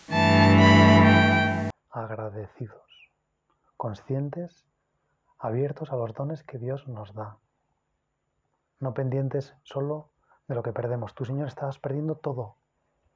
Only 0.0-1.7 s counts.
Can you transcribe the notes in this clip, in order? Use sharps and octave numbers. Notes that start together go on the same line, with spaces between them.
G2 E3 A3 A5
B5
G5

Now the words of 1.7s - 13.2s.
agradecidos, conscientes, abiertos a los dones que Dios nos da. No pendientes solo de lo que perdemos. Tú, Señor, estabas perdiendo todo